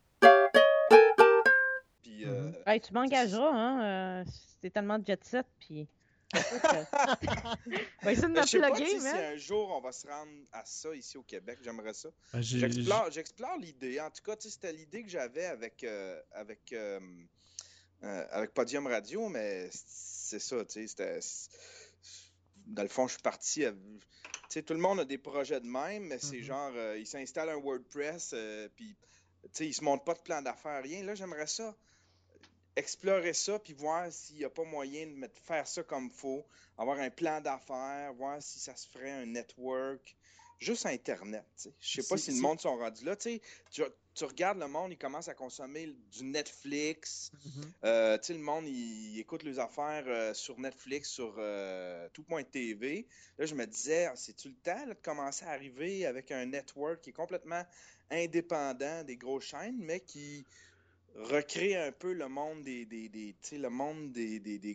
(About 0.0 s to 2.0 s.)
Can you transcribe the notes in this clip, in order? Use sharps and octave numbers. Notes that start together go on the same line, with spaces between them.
G4 C#5 E5 F5
C#5 D#5
A4 A#4 G5 G#5
G4 A#4 A5
C5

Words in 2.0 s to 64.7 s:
Puis, euh, Mm-hmm. Hey, tu m'engageras, hein? euh, c'est tellement de jet set, puis. Essayer de Ben, me je sais pas si un jour on va se rendre à ça ici au Québec, j'aimerais ça. Ben, j'ai- J'explore, l'idée. En tout cas, tu sais, c'était l'idée que j'avais avec, euh, avec, euh, euh, avec Podium Radio, mais c'est ça, tu sais, c'était. Dans le fond, je suis parti. à- Tu sais, tout le monde a des projets de même, mais c'est genre, euh, ils s'installent un WordPress, euh, puis, tu sais, ils se montent pas de plan d'affaires, rien. Là, j'aimerais ça explorer ça puis voir s'il n'y a pas moyen de mettre, faire ça comme faut, avoir un plan d'affaires, voir si ça se ferait un network, juste Internet. Je sais pas si le monde sont rendus là. Tu, regardes le monde, il commence à consommer du Netflix. Mm-hmm. Euh, le monde, il, il écoute les affaires euh, sur Netflix, sur euh, tout.tv. Là, je me disais, ah, c'est-tu le temps là, de commencer à arriver avec un network qui est complètement indépendant des grosses chaînes, mais qui recrée un peu le monde des, des, des tu sais, le monde des, des, des